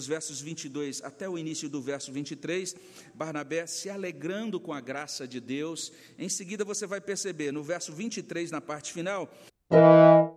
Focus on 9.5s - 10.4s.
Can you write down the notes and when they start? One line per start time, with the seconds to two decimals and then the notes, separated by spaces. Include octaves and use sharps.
9.72 E3 A#4 D#5 E5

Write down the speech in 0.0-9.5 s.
versos 22 até o início do verso 23 23, Barnabé se alegrando com a graça de Deus. Em seguida, você vai perceber, no verso 23, na parte final,